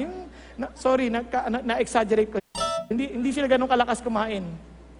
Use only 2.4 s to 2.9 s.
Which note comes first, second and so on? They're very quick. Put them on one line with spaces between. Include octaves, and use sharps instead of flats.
A#5 D5 E5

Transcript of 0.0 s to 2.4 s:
Yung, na, sorry, na, na, na-exaggerate ko.